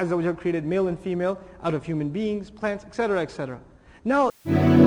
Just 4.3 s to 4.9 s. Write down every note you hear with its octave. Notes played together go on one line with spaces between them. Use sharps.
F#2 D3 F#3 B3 E4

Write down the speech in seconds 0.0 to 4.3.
Azza wa created male and female out of human beings, plants, etc., etc. Now,